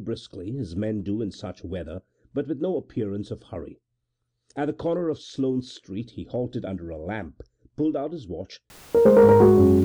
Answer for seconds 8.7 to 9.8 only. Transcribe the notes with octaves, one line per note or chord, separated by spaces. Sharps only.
A#4
G#3 C5
A#4
G#2
A#4
G#3 F#4
F#2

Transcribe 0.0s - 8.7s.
briskly, as men do in such weather, but with no appearance of hurry. At the corner of Sloane Street he halted under a lamp pulled out his watch,